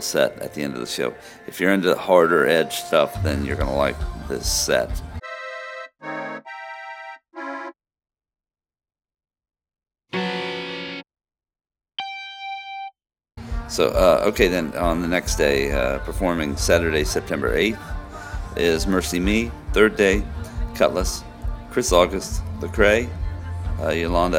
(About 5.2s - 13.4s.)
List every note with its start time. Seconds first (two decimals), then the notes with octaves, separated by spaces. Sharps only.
5.23 C5 D#5 E5 E6
6.02 D#3 A3 C4 D#4 C#5
6.46 E5 G5 A#5
7.35 C#4 E4 F4
10.14 F3 F#3 C#4 B4 A5
12.00 G5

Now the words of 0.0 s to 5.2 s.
set at the end of the show. If you're into harder edge stuff, then you're going to like this set.